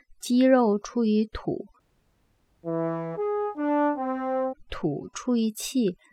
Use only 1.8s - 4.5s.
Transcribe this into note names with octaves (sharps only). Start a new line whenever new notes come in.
E3
G#4
D4
C4